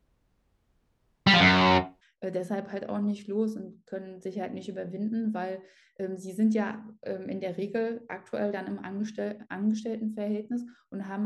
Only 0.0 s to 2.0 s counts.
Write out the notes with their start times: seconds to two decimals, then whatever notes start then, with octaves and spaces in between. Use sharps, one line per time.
1.27 G3
1.34 F3
1.40 F#2